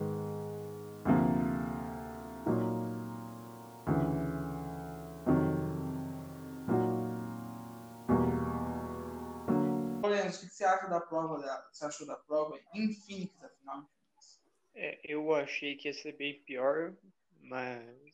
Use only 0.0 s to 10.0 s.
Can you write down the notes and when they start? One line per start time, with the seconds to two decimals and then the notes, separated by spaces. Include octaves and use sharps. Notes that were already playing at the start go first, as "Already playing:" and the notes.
Already playing: G#2 D#3 G#3 B3
1.05 D2 C3 F3 A#3
2.46 A#2 F#3 A#3 D#4
3.87 D2 C#3 E3
5.26 F2 C3 D#3 F#3
6.68 A#2 F#3 A#3 D#4 F#4
8.08 E2 B2 G3 A#3
9.48 D3 F#3 A#3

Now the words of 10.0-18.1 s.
Lourenço, o que você acha da prova? Da, você achou da prova em Phoenix, afinal? É, eu achei que ia ser bem pior, mas